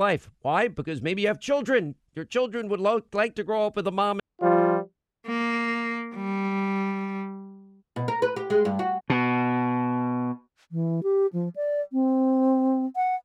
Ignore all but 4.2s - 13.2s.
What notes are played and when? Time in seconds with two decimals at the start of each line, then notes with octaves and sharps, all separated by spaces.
4.42 F3 G3 F4
5.27 A#3
6.16 G3
7.96 B2
8.08 A#4
8.22 B4
8.36 G4
8.50 G#3
8.65 G2
8.79 F#4
9.10 B2
10.72 E3
11.03 G4
11.33 F3
11.56 D5
11.93 C4
12.96 F#5